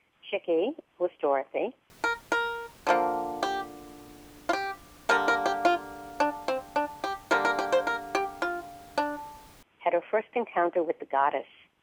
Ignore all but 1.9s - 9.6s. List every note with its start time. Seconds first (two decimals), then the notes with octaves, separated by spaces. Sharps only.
2.04 A#4
2.32 A#4
2.87 D3 F3 A#3
3.43 G4
4.49 F4
4.53 G4
5.09 D3 G3 A#3 A#4
5.28 A#4
5.46 G4
5.65 F4
6.20 D4
6.48 C4
6.76 D4
7.04 G4
7.31 D3 G3 A#3 A#4
7.45 A#4
7.59 G4
7.72 C5
7.87 A#4
8.15 G4
8.42 F4
8.98 D4